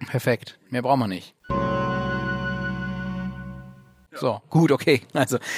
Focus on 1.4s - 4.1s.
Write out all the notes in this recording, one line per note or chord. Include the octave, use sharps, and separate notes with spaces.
C2 A2 F#3 C#5 C6 F#6